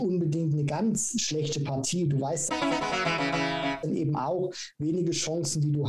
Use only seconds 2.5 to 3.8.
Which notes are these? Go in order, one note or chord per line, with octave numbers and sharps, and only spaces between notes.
B3 D#4
C#4 E4
B3 D#4
G#3 B3
F#3 A#3
E3 G#3
C#3 E3
C#3 E3
C#3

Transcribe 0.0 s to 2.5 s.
unbedingt eine ganz schlechte Partie. Du weißt